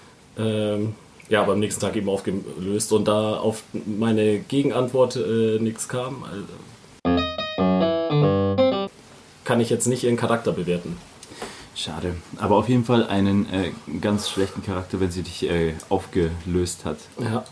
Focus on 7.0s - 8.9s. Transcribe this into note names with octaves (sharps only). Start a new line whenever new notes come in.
F2
D#5
D#5
F#2
E3
D3
G2
C4
G3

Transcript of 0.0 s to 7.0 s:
ähm, ja, aber am nächsten Tag eben aufgelöst. Und da auf meine Gegenantwort äh, nichts kam, also